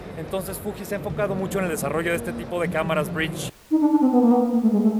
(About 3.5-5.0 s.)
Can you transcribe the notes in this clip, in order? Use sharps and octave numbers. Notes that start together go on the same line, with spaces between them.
D#4
D4
D4
C4
B3
A#3
B3
A#3
A3
G#3
A3